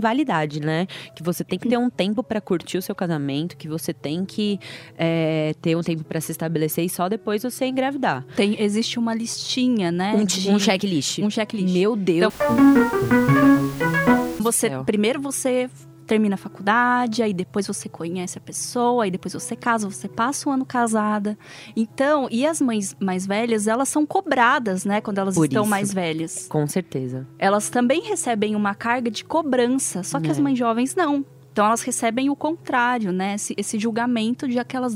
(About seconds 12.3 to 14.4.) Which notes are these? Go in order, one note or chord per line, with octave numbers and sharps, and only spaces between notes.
D4 D5
A#2
C#4 C#5
B3 A#4
G4
A#2
B3 B4
C#3 C#5
D5
C#4 C#5
C#3
E3 B4
C#5
B3 E4 B4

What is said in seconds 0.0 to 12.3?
validade, né? Que você tem que ter um tempo para curtir o seu casamento, que você tem que é, ter um tempo para se estabelecer e só depois você engravidar. Tem, existe uma listinha, né? Um, de- um checklist. Um checklist. Meu Deus Então